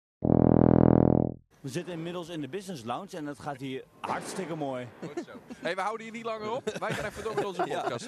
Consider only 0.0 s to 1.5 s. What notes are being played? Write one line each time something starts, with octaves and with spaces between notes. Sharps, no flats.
E1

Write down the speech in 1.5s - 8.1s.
We zitten inmiddels in de Business Lounge en het gaat hier hartstikke mooi. Goed zo. Hey, we houden hier niet langer op. Wij gaan even door met onze podcast.